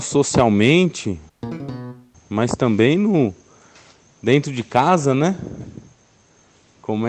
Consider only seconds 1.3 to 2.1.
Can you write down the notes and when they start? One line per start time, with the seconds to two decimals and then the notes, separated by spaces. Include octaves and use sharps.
1.43 A#2
1.51 E3
1.60 C#3
1.68 B2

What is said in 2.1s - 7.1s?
mas também no dentro de casa, né? Como